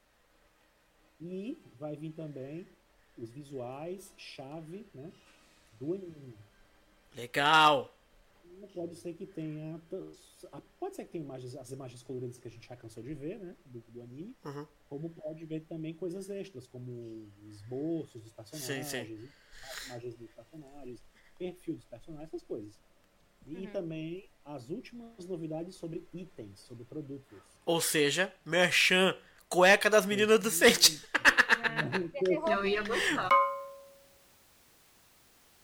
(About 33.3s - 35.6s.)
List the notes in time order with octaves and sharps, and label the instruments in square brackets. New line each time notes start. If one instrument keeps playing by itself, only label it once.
[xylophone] C#5 C6 D#6 F6 C#7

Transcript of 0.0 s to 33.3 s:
E vai vir também os visuais chave, né, do anime. Legal. Pode ser que tenha. Pode ser que tenha imagens, as imagens coloridas que a gente já cansou de ver, né? Do, do anime. Uhum. Como pode ver também coisas extras, como esboços dos personagens, Sim, imagens dos personagens, perfil dos personagens, essas coisas. E também as últimas novidades sobre itens, sobre produtos. Ou seja, Merchan, cueca das meninas do Sente. Eu ia gostar.